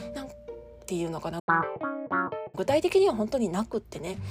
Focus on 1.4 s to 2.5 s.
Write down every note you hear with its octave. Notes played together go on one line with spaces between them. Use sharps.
E3 F#3
G4 A4 C5 D5
C#4 D#4
F#3 C#4 F4
A4 D#5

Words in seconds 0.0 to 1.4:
なんっていうのかな。